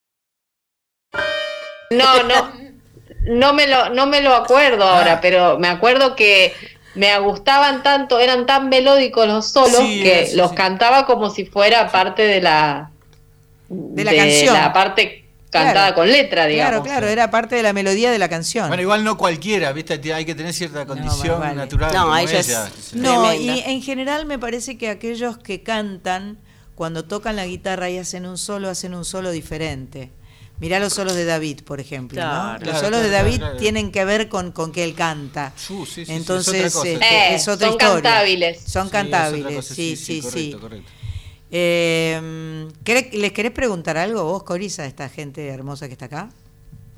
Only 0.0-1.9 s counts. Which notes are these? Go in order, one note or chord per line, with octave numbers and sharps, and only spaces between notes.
D5 D#5 F6 G6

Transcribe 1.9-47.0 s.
No, no, no me lo, no me lo acuerdo Ah. ahora, pero me acuerdo que me gustaban tanto, eran tan melódicos los solos Sí, que los sí. cantaba como si fuera parte de la De la canción. la parte cantada Claro. con letra, digamos. Claro, claro, era parte de la melodía de la canción. Bueno, igual no cualquiera, ¿viste? Hay que tener cierta condición vale. natural. No, como ella es-. No, y en general me parece que aquellos que cantan, cuando tocan la guitarra y hacen un solo, hacen un solo diferente. Mirá los solos de David, por ejemplo. ¿no? Claro. Los Claro, solos de David claro. tienen que ver con, con que él canta. Sí, sí, sí, Entonces es otra cosa. este, Eh, es otra son historia. cantables. Son Sí, cantables, sí, sí, sí. correcto, correcto. Eh, ¿querés- ¿Les querés preguntar algo vos, Corisa, a esta gente hermosa que está acá?